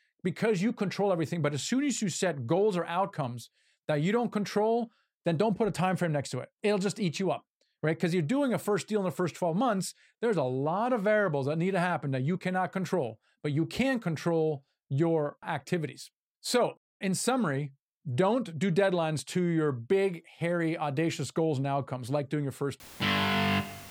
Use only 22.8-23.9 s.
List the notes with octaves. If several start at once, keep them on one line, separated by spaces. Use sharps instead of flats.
G2 D3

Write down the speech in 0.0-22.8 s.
because you control everything. But as soon as you set goals or outcomes that you don't control, then don't put a time frame next to it. It'll just eat you up right? Because you're doing a first deal in the first 12 months, there's a lot of variables that need to happen that you cannot control, but you can control your activities. So, in summary, don't do deadlines to your big, hairy, audacious goals and outcomes like doing your first